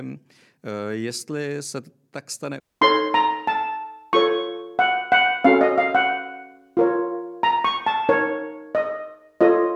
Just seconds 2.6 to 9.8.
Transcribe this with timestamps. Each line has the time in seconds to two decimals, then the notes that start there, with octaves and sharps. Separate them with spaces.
2.81 D#4 A4 C#5 C6
3.14 A#5
3.47 A5
4.13 F4 A4 C#5 C#6
4.79 F#5
5.12 F#5
5.44 C#4 F#4 A4 C#5 F5
5.61 D#5
5.78 F5
5.95 F#5
6.77 F4 A#4 C#5
7.43 A#5
7.64 C#6
7.86 A5
8.09 D#4 A#4 C#5
8.75 D#5
9.41 F4 A4 C#5 D#5